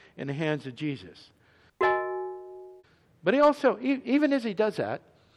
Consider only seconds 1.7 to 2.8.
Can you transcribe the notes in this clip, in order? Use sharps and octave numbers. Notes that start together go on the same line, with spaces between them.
F#4 A#4 D#5 G#5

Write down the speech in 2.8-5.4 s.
But he also, even as he does that,